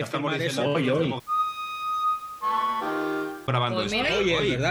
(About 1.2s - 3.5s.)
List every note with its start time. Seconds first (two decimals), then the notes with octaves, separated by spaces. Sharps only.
1.29 D#6
2.43 B4 A5 C#6
2.81 D#3 F4 G4